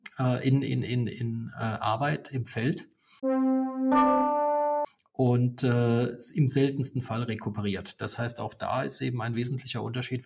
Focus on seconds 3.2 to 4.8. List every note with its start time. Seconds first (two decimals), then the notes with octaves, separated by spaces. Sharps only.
3.23 C4
3.92 D4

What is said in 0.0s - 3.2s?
äh, in, in, in, in äh, Arbeit im Feld